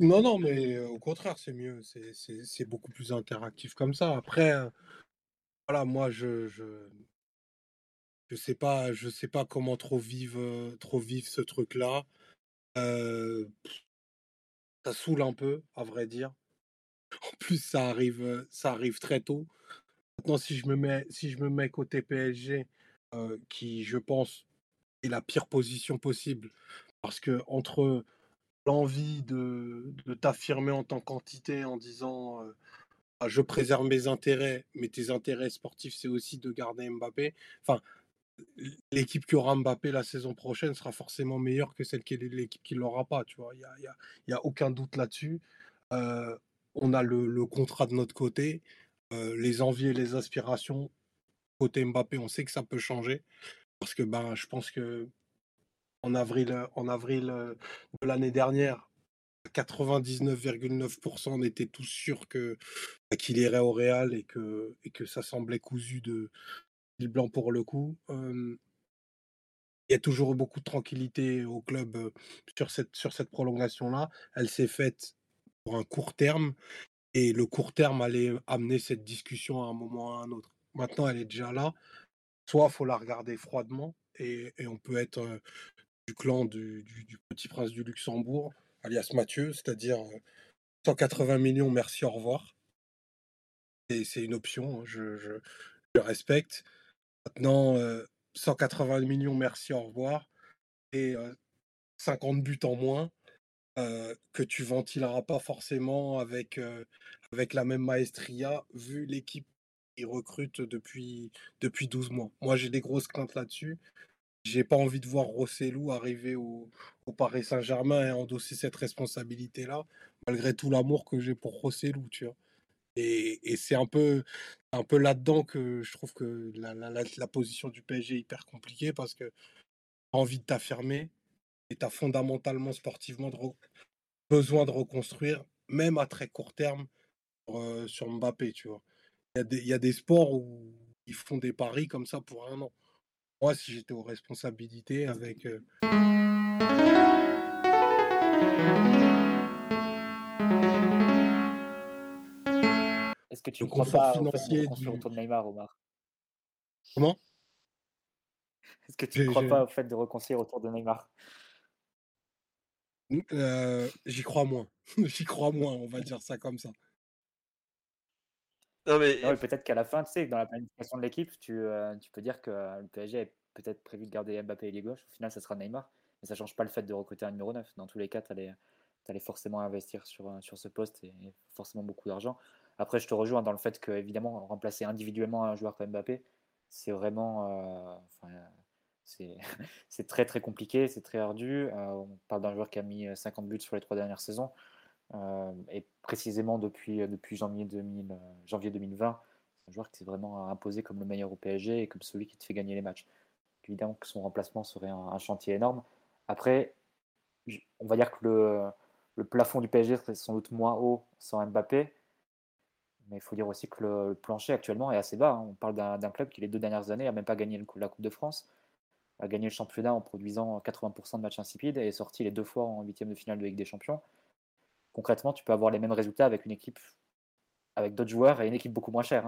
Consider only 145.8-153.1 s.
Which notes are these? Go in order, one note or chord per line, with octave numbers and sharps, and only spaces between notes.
A3
G#3
A3
C#4
D#4
E4
F#4
F#4
A4
B4
A4
G#4
F#4
E4
D#4
F#3
E3
F#3
G#3
B3
C#4
A3
A3
G#3
F#3
F#3
G#3
F#3
G#3
A3
C#4
C#4
A3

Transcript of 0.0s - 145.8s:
Non, non, mais euh, au contraire, c'est mieux. C'est beaucoup plus interactif comme ça. Après, euh, voilà, moi, je, je, je sais pas, je sais pas comment trop vivre, trop vivre ce truc-là. ça saoule un peu, à vrai dire. En plus, ça arrive, ça arrive très tôt. Maintenant, si je me mets, si je me mets côté PSG, qui, je pense, est la pire position possible, parce que entre l'envie de, de t'affirmer en tant qu'entité en disant euh, ah, je préserve mes intérêts, mais tes intérêts sportifs, c'est aussi de garder Mbappé. Enfin, l'équipe qui aura Mbappé la saison prochaine sera forcément meilleure que celle qui l'équipe qui l'aura pas. Tu vois, il n'y a, y a, aucun doute là-dessus. Euh, on a le, le, contrat de notre côté. euh, les envies et les aspirations côté Mbappé, on sait que ça peut changer parce que ben, je pense que en avril, en avril euh, de l'année dernière, 99,9% on était tous sûrs que bah, qu'il irait au Real et que et que ça semblait cousu de fil blanc pour le coup. Euh, il y a toujours beaucoup de tranquillité au club euh, sur cette sur cette prolongation là. Elle s'est faite pour un court terme et le court terme allait amener cette discussion à un moment ou à un autre. Maintenant, elle est déjà là. Soit faut la regarder froidement et, on peut être euh, du clan du, petit prince du Luxembourg, alias Mathieu, c'est-à-dire 180 millions, merci, au revoir. Et c'est une option, hein, je, respecte. Maintenant, euh, 180 millions, merci, au revoir. Et euh, 50 buts en moins. Euh, que tu ventileras pas forcément avec, euh, avec la même maestria, vu l'équipe qui recrute depuis, depuis 12 mois. Moi, j'ai des grosses craintes là-dessus. J'ai pas envie de voir Rossellou arriver au, Paris Saint-Germain et endosser cette responsabilité-là, malgré tout l'amour que j'ai pour Rossellou, tu vois. Et, c'est un peu, un peu là-dedans que je trouve que la, position du PSG est hyper compliquée parce que as envie de t'affirmer, et tu as fondamentalement, sportivement, besoin de reconstruire, même à très court terme, sur, euh, Mbappé, tu vois. Il y, a des sports où ils font des paris comme ça pour un an. Moi, si j'étais aux responsabilités avec euh,